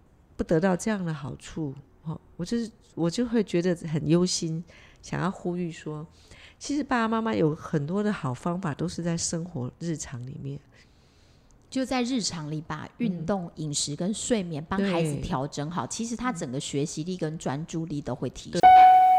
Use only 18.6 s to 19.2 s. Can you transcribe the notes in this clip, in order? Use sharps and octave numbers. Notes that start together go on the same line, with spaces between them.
F#5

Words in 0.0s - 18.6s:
不得到这样的好处？哦，我就是我就会觉得很忧心，想要呼吁说，其实爸爸妈妈有很多的好方法，都是在生活日常里面，就在日常里把运动、饮食跟睡眠帮孩子调整好，其实他整个学习力跟专注力都会提升。